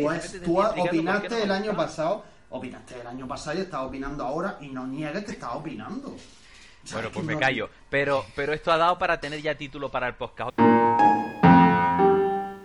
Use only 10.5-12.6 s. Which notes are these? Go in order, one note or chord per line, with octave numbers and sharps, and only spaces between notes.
A#2
G#5
F2
G3